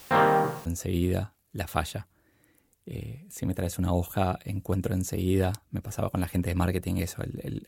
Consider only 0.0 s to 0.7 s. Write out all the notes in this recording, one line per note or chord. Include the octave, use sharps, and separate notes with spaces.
D#3 G3 A#3 C4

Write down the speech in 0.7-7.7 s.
enseguida la falla. Eh, si me traes una hoja, encuentro enseguida, me pasaba con la gente de marketing eso, el,